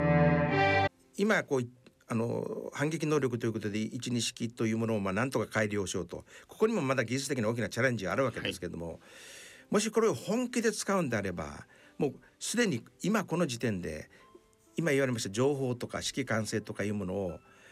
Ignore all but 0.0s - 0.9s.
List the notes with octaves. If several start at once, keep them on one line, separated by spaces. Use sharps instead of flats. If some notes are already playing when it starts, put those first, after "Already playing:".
Already playing: E2 D3
G2 D3 G4